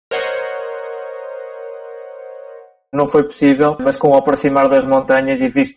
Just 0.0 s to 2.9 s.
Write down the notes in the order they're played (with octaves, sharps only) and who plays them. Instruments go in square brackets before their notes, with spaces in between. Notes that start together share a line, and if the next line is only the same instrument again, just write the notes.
[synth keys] A#4 C5 C#5 D#5 F#5